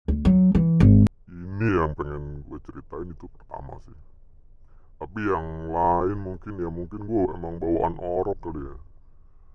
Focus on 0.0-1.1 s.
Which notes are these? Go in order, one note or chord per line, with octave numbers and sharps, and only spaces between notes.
D2
F#3
E3
G#1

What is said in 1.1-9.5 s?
ini yang pengen gue ceritain itu pertama sih. Tapi yang lain mungkin ya mungkin gue emang bawaan orok kali ya.